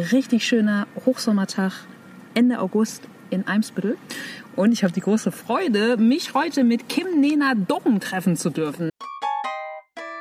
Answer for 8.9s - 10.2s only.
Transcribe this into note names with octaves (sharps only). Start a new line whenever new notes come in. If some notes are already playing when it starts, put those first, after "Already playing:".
C#6 D6
C#5 G#5 A5
D#5 G5 B5 C6
E4 D5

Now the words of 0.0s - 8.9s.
richtig schöner Hochsommertag Ende August in Eimsbüttel. Und ich habe die große Freude, mich heute mit Kim Nena Doggen treffen zu dürfen.